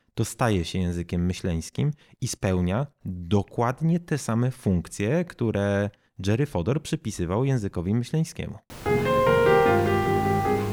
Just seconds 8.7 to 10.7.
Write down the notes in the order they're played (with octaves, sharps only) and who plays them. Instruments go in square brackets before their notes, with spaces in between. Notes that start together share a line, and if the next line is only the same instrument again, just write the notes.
[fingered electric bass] F2 C3 D#3 A#3 [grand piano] G#4
[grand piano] C5
[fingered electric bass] F2 C3 D#3 A#3 [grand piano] A#4
[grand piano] G4
[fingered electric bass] G2 D#3 G#3 C4 [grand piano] F4
[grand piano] G4
[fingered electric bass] G2 D#3 G#3 C4 [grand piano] G4
[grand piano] G4
[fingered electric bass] G#2 G3 C4 [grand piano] G#4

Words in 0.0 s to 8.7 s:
to staje się językiem myśleńskim i spełnia dokładnie te same funkcje, które Jerry Fodor przypisywał językowi myśleńskiemu.